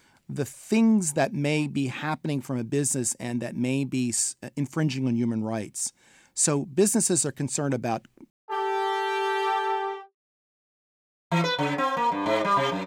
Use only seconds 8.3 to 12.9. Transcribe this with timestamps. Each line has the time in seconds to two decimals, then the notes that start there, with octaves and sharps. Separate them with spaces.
8.50 G4 A4
11.31 E3
11.44 B4
11.59 C#3
11.78 C4
11.97 A#3
12.12 G2
12.26 G#2
12.45 G3
12.57 C3
12.72 F#2